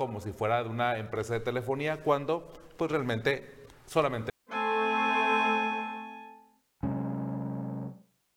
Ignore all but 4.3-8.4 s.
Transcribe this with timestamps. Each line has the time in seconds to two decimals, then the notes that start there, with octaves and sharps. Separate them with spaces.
4.51 A3 C4 G#5 A5
6.83 C3 F#3 G#3 C#4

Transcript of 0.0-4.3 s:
como si fuera de una empresa de telefonía cuando pues realmente solamente